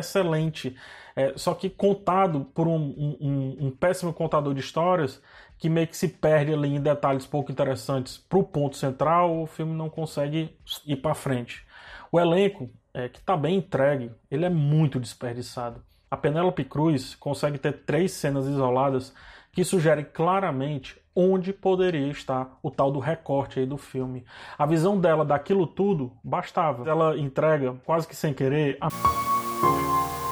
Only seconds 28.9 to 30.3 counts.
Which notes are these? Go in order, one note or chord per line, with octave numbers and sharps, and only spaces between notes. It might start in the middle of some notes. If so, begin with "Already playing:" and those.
Already playing: A#2 F3 C#6
C#6
D#2 C#3 F3 C6